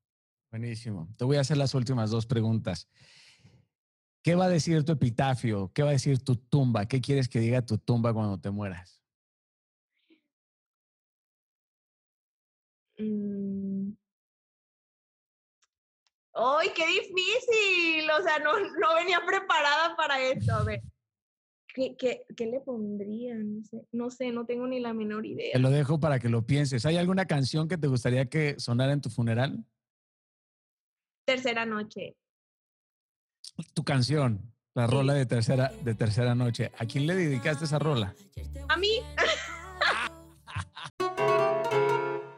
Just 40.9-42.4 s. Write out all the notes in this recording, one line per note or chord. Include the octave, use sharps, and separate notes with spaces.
F#4
C#3 F3 A3 G4
F#4
G4
A#4
C#3 F3 A3 A4
A#4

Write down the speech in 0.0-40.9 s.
Buenísimo. Te voy a hacer las últimas dos preguntas. ¿Qué va a decir tu epitafio? ¿Qué va a decir tu tumba? ¿Qué quieres que diga tu tumba cuando te mueras? Mm. ¡Ay, qué difícil! O sea, no, no venía preparada para esto. A ver. ¿Qué, qué, qué le pondría? No sé, no sé, no tengo ni la menor idea. Te lo dejo para que lo pienses. ¿Hay alguna canción que te gustaría que sonara en tu funeral? Tercera noche. Tu canción, la rola de tercera, de tercera noche. ¿A quién le dedicaste esa rola? A mí.